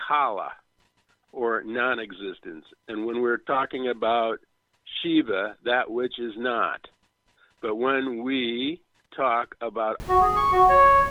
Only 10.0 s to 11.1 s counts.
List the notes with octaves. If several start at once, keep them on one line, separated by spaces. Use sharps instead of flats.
F#4
G#4
C#6
F#4
C#5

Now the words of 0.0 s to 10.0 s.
kala or non existence. And when we're talking about Shiva, that which is not. But when we talk about